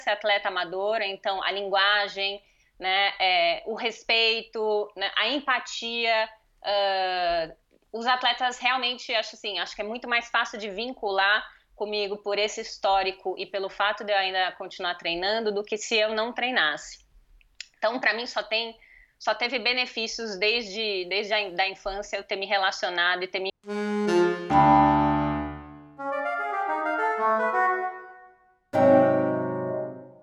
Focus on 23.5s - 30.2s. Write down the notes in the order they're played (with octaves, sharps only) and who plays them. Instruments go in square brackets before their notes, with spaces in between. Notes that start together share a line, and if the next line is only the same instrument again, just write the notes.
[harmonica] G#3
F3
[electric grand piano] D2 D4 [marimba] G5 B5
[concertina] C#4
D5
F5
G#4
G4
D#4
F5
A4
A3
B4
F#4
[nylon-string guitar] G#2 C3 F#3 D#4 E5 G5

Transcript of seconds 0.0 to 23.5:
ser atleta amadora, então a linguagem, né, é, o respeito, né, a empatia. Uh, os atletas realmente, acho assim, acho que é muito mais fácil de vincular comigo por esse histórico e pelo fato de eu ainda continuar treinando do que se eu não treinasse. Então, para mim, só tem só teve benefícios desde, desde a da infância eu ter me relacionado e ter me